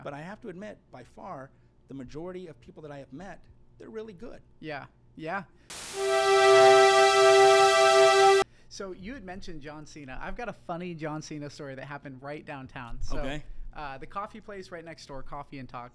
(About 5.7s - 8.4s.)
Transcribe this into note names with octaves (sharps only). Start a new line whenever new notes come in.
G4 E5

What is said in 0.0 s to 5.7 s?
But I have to admit, by far, the majority of people that I have met, they're really good. Yeah, yeah.